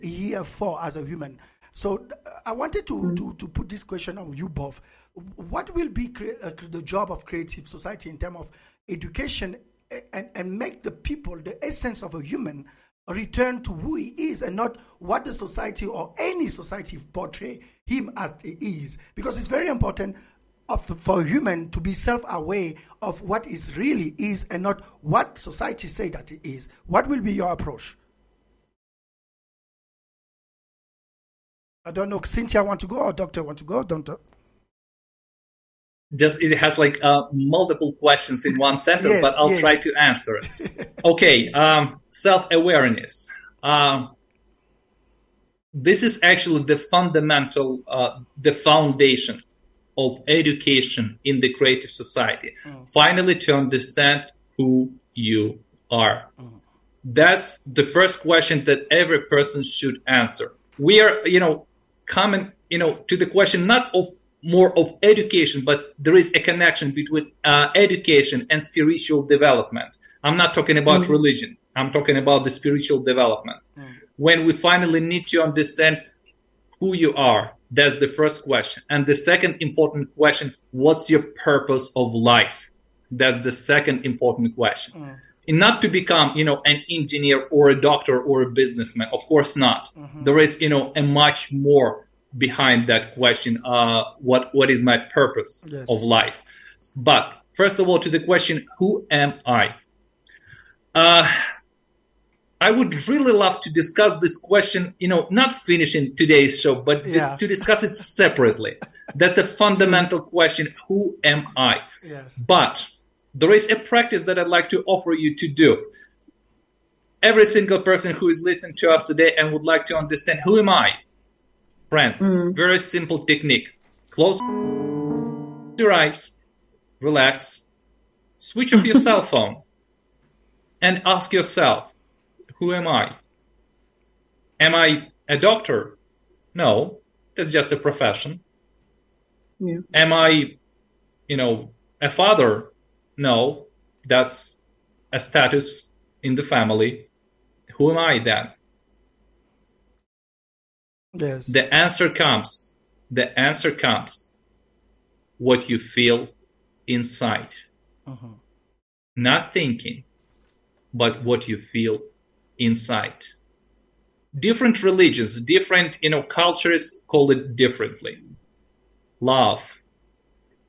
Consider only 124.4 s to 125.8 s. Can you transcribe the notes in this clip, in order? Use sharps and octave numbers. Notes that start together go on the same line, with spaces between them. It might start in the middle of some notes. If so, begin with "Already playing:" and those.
Already playing: B3 B5
G#3
D3
D3
D#3
A#3